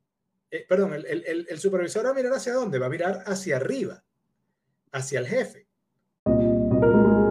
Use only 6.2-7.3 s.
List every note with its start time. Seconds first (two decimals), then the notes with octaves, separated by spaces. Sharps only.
6.26 C2 A#2 D#5
6.71 C2 A#2 D#5
6.82 A#4
6.93 G#3
7.05 G#3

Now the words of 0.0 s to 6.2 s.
Eh, perdón, el, supervisor va a mirar hacia dónde? Va a mirar hacia arriba, hacia el jefe.